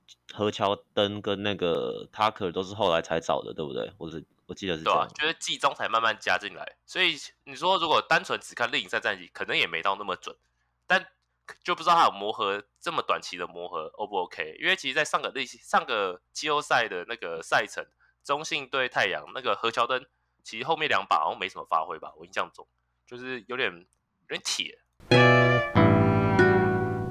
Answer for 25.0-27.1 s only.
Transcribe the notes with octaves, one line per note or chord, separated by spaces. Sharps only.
B2 F4 D5 E5 G#5
A1 G2 G3 E4
F#4